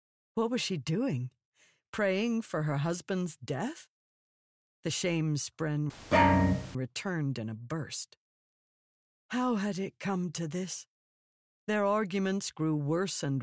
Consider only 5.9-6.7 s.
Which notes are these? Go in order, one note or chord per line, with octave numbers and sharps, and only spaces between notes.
C2 F#2 D5 D#5 A5 A#5